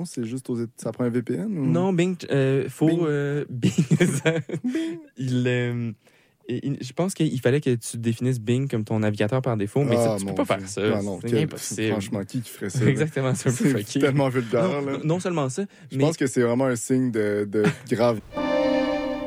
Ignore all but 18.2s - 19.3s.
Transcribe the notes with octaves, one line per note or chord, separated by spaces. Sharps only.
F3 C4 D4 D#4 C5 D5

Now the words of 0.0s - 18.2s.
C'est juste aux Ça prend un VPN? Ou... Non, Bing, euh, faut Bing. Bing. Et il- je pense qu'il fallait que tu définisses Bing comme ton navigateur par défaut, mais ça, Ah, tu peux pas Dieu. faire ça. Ah, non, c'est impossible. Franchement, qui ferait ça? Exactement, c'est un peu fucké. tellement vulgaire, Non, là. non- non seulement ça, Je mais pense que c'est vraiment un signe de, de grave